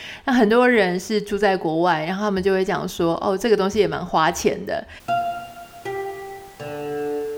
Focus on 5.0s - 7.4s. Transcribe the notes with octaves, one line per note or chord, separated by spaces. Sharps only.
F5
G4
D3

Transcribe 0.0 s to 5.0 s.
那很多人是住在国外，然后他们就会讲说，哦，这个东西也蛮花钱的，